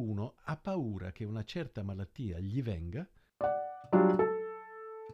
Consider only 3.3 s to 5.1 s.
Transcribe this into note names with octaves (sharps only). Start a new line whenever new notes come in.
D5 F#5
F#3 G3 D4 F4
A4